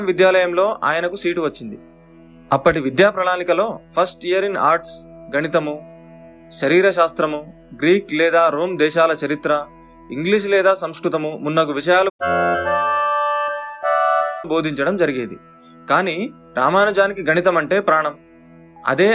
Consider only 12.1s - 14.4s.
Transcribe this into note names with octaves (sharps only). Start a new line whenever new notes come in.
F2 C#5 F5 E6 F#6 G6
D5 A5 G6
D5 E5 F#5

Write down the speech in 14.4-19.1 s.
బోధించడం జరిగేది. కానీ రామానుజానికి గణితం అంటే ప్రాణం. అదే